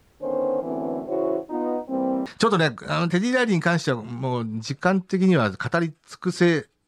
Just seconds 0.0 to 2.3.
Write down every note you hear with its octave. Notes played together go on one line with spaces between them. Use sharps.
D3 D#3 B3 C#4 C5
F#2 A2 D3 E3 B3 C4
C#3 E3 E4 F#4 C5 C#5
B3 D#4 F4
E3 G3 A#3 C4